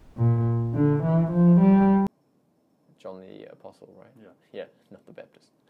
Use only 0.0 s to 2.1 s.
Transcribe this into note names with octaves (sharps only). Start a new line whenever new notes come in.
A#2
D3
E3
F3
G3